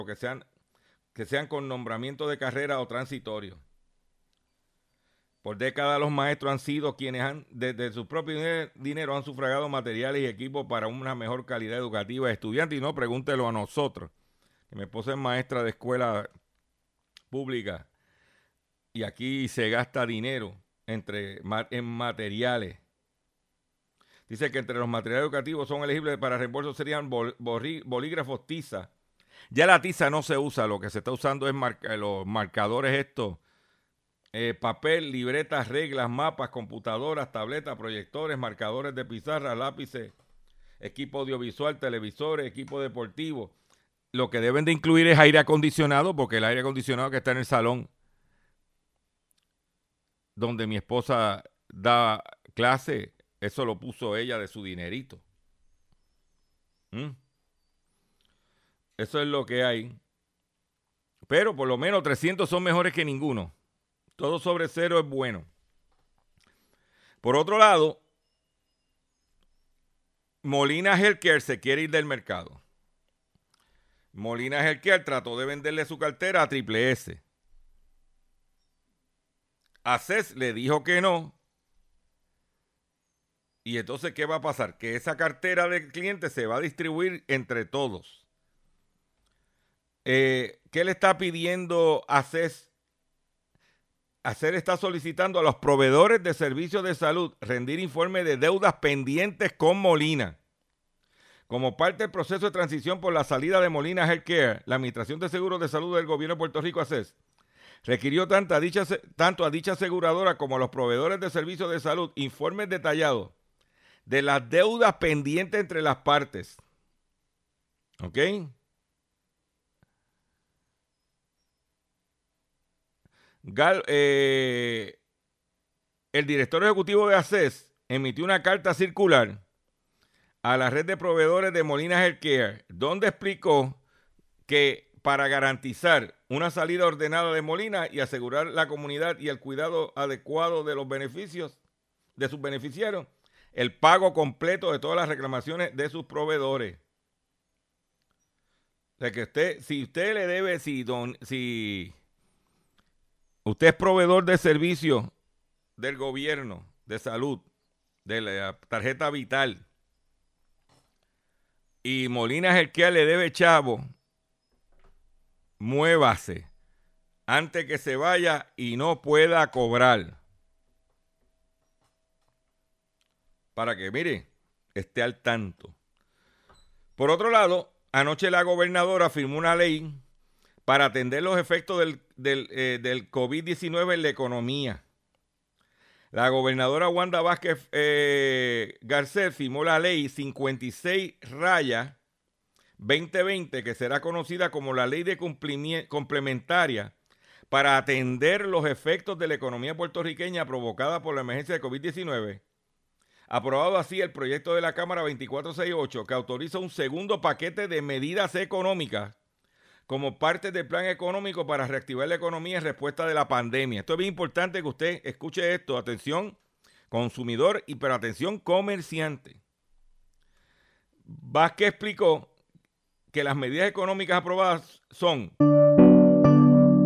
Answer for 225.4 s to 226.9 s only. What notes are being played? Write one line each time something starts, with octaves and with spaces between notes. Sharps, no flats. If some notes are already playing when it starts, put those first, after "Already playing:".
Already playing: D3 D4 D5
F#3 B3 D4
D3 D4 D5